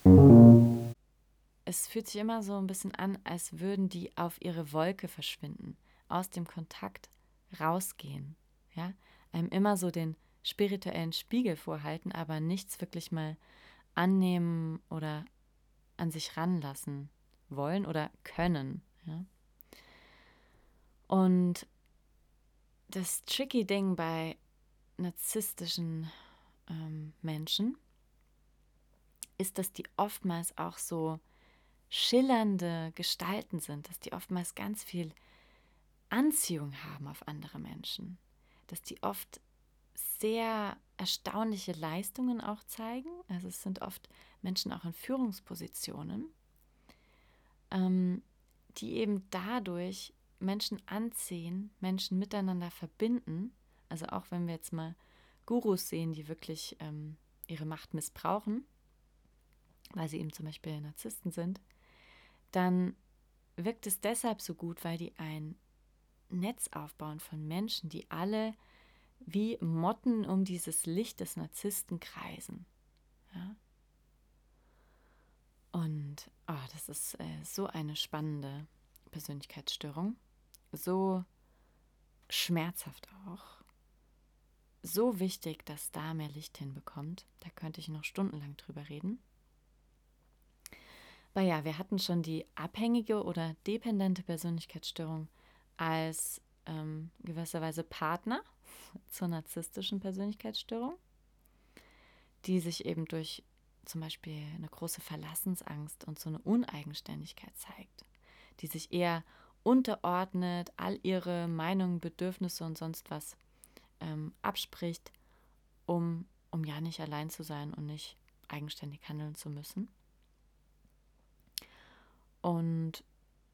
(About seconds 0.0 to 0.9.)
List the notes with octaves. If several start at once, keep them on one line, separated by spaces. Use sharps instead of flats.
F#2
C#3
A#2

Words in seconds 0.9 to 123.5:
es fühlt sich immer so ein bisschen an, als würden die auf ihre Wolke verschwinden, aus dem Kontakt rausgehen. Ja, einem immer so den spirituellen Spiegel vorhalten, aber nichts wirklich mal annehmen oder an sich ranlassen wollen oder können. Ja? Und das tricky Ding bei narzisstischen ähm, Menschen ist, dass die oftmals auch so schillernde Gestalten sind, dass die oftmals ganz viel Anziehung haben auf andere Menschen, dass die oft sehr erstaunliche Leistungen auch zeigen. Also es sind oft Menschen auch in Führungspositionen, ähm, die eben dadurch Menschen anziehen, Menschen miteinander verbinden. Also auch wenn wir jetzt mal Gurus sehen, die wirklich ähm, ihre Macht missbrauchen, weil sie eben zum Beispiel Narzissten sind, dann wirkt es deshalb so gut, weil die ein Netz aufbauen von Menschen, die alle wie Motten um dieses Licht des Narzissten kreisen. Ja? Und oh, das ist äh, so eine spannende Persönlichkeitsstörung, so schmerzhaft auch, so wichtig, dass da mehr Licht hinbekommt. Da könnte ich noch stundenlang drüber reden. Aber ja, wir hatten schon die abhängige oder dependente Persönlichkeitsstörung als ähm, gewisserweise Partner zur narzisstischen Persönlichkeitsstörung, die sich eben durch zum Beispiel eine große Verlassensangst und so eine Uneigenständigkeit zeigt, die sich eher unterordnet, all ihre Meinungen, Bedürfnisse und sonst was ähm, abspricht, um, um ja nicht allein zu sein und nicht eigenständig handeln zu müssen. Und